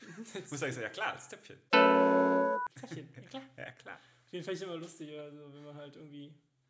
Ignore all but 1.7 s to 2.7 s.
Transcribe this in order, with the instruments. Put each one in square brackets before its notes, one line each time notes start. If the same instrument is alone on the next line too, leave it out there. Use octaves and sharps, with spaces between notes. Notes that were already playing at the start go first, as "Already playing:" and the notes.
[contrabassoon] F#2 [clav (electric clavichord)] A3 A4 B4 [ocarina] C#5 [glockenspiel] B5 F#6